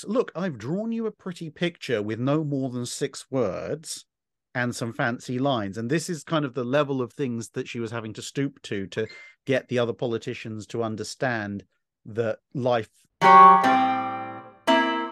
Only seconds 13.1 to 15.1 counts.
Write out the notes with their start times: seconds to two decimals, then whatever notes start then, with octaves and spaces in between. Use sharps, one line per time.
13.21 F#3 G3 G4 C#5
13.64 A2 G3 C4
14.67 A#3 C4 E4